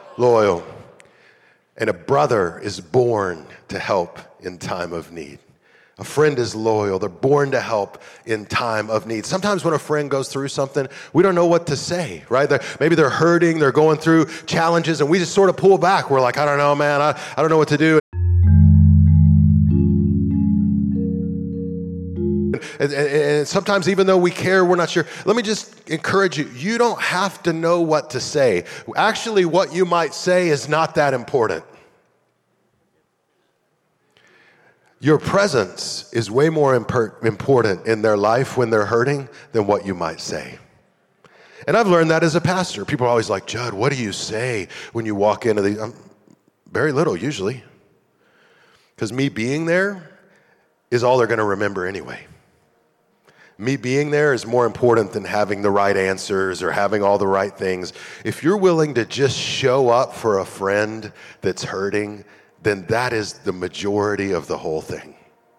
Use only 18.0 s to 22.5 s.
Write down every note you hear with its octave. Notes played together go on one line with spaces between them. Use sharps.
F2
D#3 G#3
F2
D#3 G#3
G#2
F3 G#3 C#4 F4
G#2
F3 G#3 C#4 F4
C#3
F3 C#4 A#4
C#3
F3 C#4 A#4
F2
D#3 G#3 F4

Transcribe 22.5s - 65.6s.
And, and, and sometimes, even though we care, we're not sure. Let me just encourage you you don't have to know what to say. Actually, what you might say is not that important. Your presence is way more important in their life when they're hurting than what you might say. And I've learned that as a pastor. People are always like, Jud, what do you say when you walk into the. Um, very little, usually. Because me being there is all they're going to remember anyway. Me being there is more important than having the right answers or having all the right things. If you're willing to just show up for a friend that's hurting, then that is the majority of the whole thing.